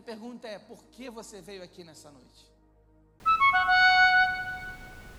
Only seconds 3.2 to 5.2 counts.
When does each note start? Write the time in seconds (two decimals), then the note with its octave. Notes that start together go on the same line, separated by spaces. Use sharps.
3.26 E6
3.40 C#6
3.53 F#5
3.67 F#5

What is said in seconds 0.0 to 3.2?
pergunta é: por que você veio aqui nessa noite?